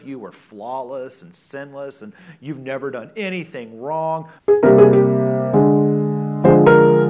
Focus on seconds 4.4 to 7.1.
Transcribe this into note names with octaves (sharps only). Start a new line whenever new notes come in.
G#4
C3 G3 A#3 A#4
G#4
G4
D3 G#3
D3 F3 G#3 C5
A#4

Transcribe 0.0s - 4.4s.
you were flawless and sinless and you've never done anything wrong?